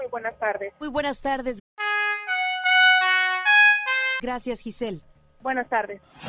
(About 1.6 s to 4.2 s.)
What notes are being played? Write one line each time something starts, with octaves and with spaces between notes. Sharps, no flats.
G#4
F#5
F#5
F#4
G#5
C5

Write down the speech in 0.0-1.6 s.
Muy buenas tardes. Muy buenas tardes.